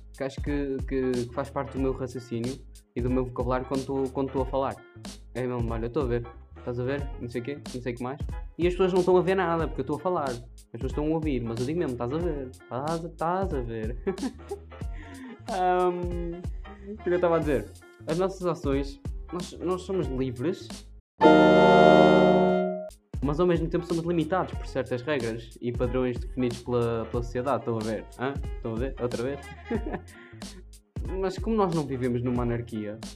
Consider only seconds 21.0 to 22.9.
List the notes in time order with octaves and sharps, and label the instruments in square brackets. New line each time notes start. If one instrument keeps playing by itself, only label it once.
[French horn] D#2 [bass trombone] F#3 [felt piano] D#4 A#4 A5 [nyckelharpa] D#5 F5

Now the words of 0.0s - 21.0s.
que acho que, que, que, faz parte do meu raciocínio e do meu vocabulário quando estou quando a falar. É mesmo, olha, estou a ver. Estás a ver? Não sei o quê, não sei o que mais. E as pessoas não estão a ver nada porque eu estou a falar. As pessoas estão a ouvir, mas eu digo mesmo, estás a ver. Estás a ver. um, o que eu estava a dizer? As nossas ações, nós, nós somos livres,